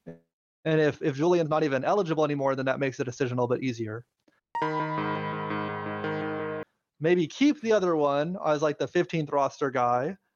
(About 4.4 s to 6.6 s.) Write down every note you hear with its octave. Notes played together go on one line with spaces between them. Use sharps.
A#5
D#3 B5
D#3
G#2
D#3
G#2
G#2
G#2
G#2
D#3
D#3
D#3